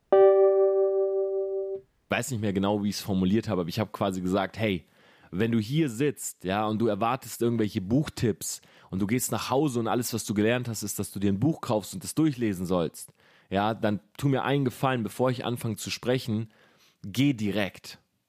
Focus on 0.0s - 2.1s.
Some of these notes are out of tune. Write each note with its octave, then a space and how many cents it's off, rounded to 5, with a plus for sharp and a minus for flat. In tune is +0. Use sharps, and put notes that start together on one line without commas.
G4 -20 D5 +0